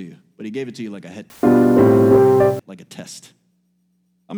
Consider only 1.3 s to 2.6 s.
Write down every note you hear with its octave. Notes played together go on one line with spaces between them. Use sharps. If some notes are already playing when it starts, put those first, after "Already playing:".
B2 G3 B3 D4 F4
A2 G3 C4
C3 G3 C4 G4
D5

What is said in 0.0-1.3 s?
you, but He gave it to you like a,